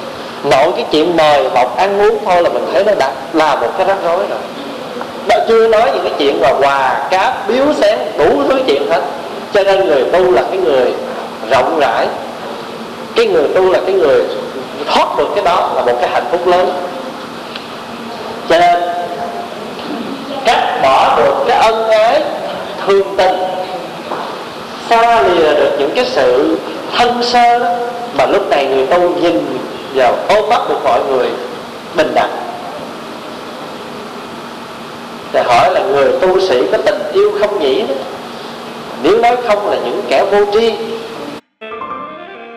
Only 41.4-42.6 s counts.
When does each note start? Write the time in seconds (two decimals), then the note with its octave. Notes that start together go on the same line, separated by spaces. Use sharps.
41.62 A3
41.71 A#3 D6
41.81 D4 C6
41.90 C4 D6
41.99 D4
42.08 D#4
42.18 F4
42.28 G4
42.36 A#3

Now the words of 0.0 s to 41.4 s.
Nội cái chuyện mời một ăn uống thôi là mình thấy nó đã là một cái rắc rối rồi. Đã chưa nói những cái chuyện mà quà cáp biếu xén đủ thứ chuyện hết cho nên người tu là cái người rộng rãi. Cái người tu là cái người thoát được cái đó là một cái hạnh phúc lớn. Cho nên cắt bỏ được cái ân ái thương tình xa lìa được những cái sự thân sơ đó, mà lúc này người tu nhìn vào ôm bắt được mọi người bình đẳng. Thì hỏi là người tu sĩ có tình yêu không nhỉ? đó nếu nói không là những kẻ vô tri,